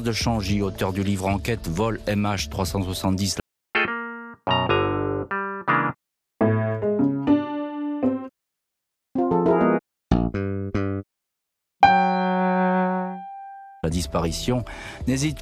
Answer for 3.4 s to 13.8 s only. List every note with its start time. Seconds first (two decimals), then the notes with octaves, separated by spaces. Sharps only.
3.75 A3 F4 G#4 A4 D#5 G5
3.88 A#3
4.47 F#2 B2 A#5
4.69 G1 D3 G#5 A#5
5.31 G3
5.68 C#3 E3 G#3 A#3 D4
6.41 A2
6.82 G#3
6.99 C#3
7.27 D4
8.03 C4
9.15 C4 F4
9.31 F3 G#4 A4
9.46 E4 F#4 G#4 A#4
9.61 G#3 B3 D#5
10.11 A#1
10.34 G2
10.74 G2
11.83 F#3 G5